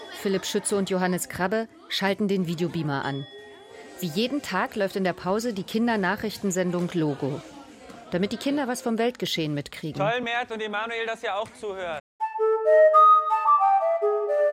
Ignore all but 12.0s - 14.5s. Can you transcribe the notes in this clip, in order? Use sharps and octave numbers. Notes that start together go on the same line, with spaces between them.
A5
A4
D#5
D#6
A5
D6
G5
E5
G#4
D5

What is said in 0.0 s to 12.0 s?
Philipp Schütze und Johannes Krabbe, schalten den Videobeamer an. Wie jeden Tag läuft in der Pause die Kindernachrichtensendung Logo. Damit die Kinder was vom Weltgeschehen mitkriegen. Toll, Mert und Emanuel, dass ihr auch zuhört.